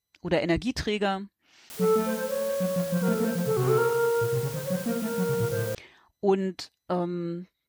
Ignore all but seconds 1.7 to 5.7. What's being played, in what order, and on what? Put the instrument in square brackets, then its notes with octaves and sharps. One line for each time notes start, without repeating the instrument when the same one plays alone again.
[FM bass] F#3 [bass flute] A4
[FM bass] A3
[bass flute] C5
C5
C#5
[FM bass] F#3
F3
[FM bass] F3 [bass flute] C5
[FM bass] F#3 [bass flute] A#4
[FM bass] A3
[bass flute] A4
[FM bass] A#3
[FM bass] A3 [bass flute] C5
[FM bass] F3
[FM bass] C#3 [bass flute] A4
[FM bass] C3 [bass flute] F#4
[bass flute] A4
A#4
[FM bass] A#2
C3
C#3
[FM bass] D#3 [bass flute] C5
[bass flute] C#5
[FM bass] F#3
[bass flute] C5
[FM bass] A#3 [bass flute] A#4
[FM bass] A3 [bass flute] A#4
[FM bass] F#3
C#3
A#2
[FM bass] A2 [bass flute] C5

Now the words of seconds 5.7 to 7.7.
Und ähm,